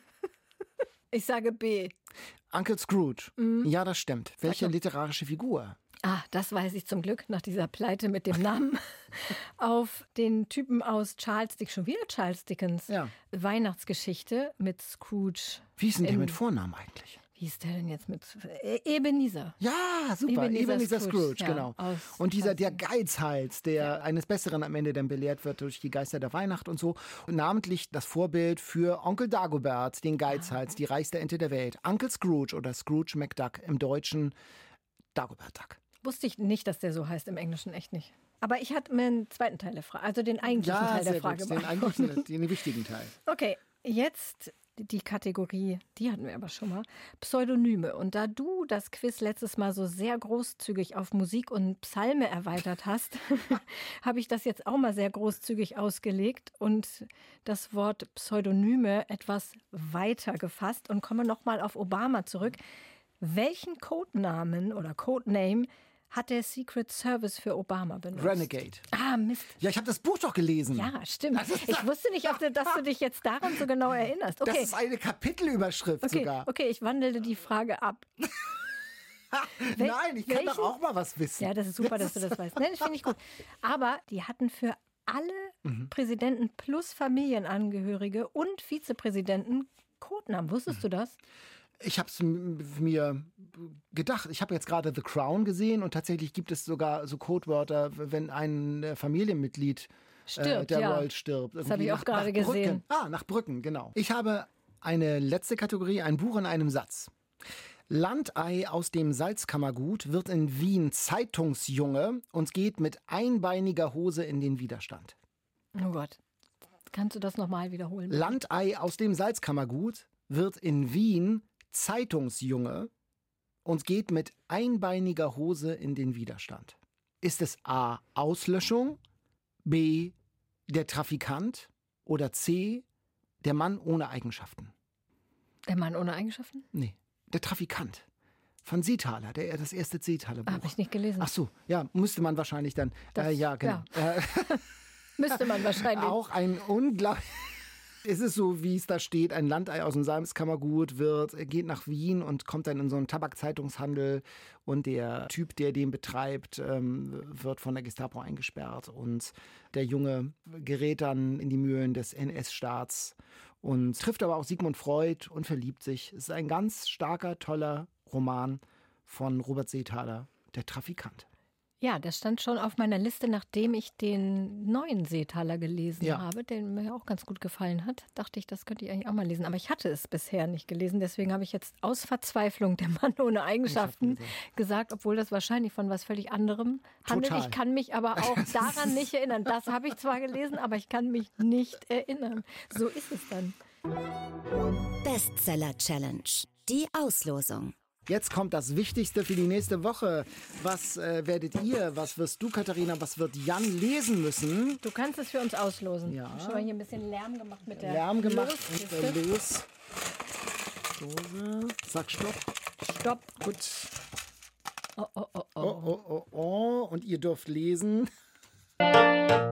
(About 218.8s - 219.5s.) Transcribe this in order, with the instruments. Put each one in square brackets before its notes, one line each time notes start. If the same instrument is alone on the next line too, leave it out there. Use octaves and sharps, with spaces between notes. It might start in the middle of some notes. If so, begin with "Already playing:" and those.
Already playing: [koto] F3 [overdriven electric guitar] D4
[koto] A#3
A#2